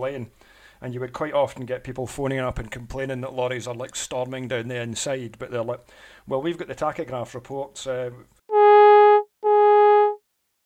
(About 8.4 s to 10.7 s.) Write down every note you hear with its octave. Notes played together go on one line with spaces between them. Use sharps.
G#4
G#4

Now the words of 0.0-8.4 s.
lane, and you would quite often get people phoning up and complaining that lorries are like storming down the inside, but they're like, well, we've got the tachograph reports, uh,